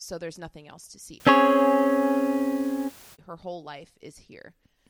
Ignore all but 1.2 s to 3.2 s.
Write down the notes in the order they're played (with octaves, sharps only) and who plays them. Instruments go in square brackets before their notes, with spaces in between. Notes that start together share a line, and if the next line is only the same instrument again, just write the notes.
[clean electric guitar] C4 C#4 G#4 C#5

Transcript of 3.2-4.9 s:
Her whole life is here.